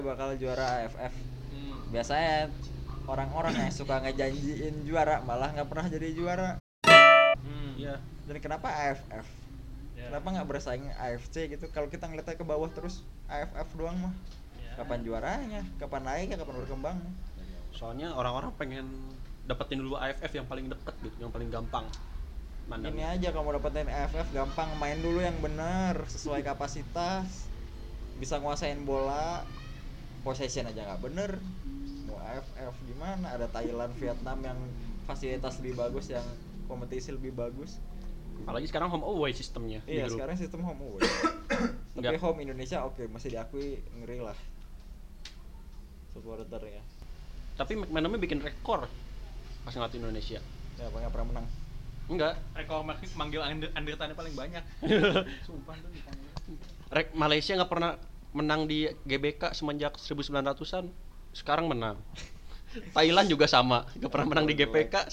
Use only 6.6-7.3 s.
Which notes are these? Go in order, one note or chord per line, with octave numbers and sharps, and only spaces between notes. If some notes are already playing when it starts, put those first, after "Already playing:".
D5 E5 A#5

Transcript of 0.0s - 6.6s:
bakal juara AFF Hmm. biasanya orang-orang yang suka ngejanjiin juara malah nggak pernah jadi juara